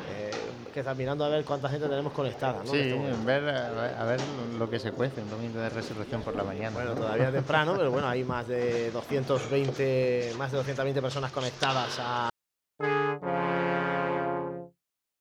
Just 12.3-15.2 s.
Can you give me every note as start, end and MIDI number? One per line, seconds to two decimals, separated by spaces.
12.80 13.12 50
12.80 13.12 68
13.22 14.62 41
13.22 14.62 49
13.22 14.62 53